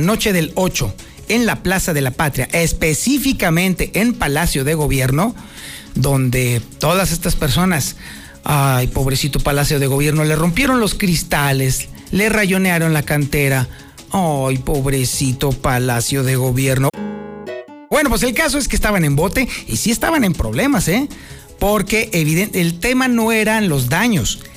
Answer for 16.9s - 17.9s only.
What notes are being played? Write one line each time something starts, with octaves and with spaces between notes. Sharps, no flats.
D#2 G#3
F#4 B4 D#5 E5
D4